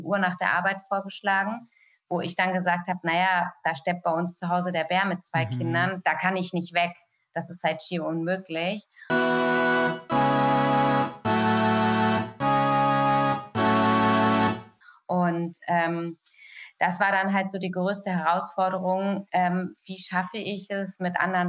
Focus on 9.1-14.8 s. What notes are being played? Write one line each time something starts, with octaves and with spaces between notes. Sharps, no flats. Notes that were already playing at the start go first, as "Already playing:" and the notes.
Already playing: E3 B3 F#4
C#3 G#3 B3 E4
A2 F#3 A3 E4
C#3 G#3 D#4
A2 F#3 A3 C#4 E4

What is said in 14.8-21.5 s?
Und ähm, das war dann halt so die größte Herausforderung, ähm, wie schaffe ich es, mit anderen